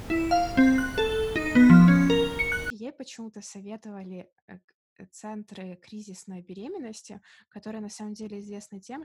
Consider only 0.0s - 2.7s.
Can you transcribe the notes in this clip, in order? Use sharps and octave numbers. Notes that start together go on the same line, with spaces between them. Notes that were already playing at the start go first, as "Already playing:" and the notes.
E4
F5
C4
F#6
A4
D#4
B3
F3
C#4
A#4
C#7
F#6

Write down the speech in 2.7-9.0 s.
ей почему-то советовали центры кризисной беременности, которые на самом деле известны тем,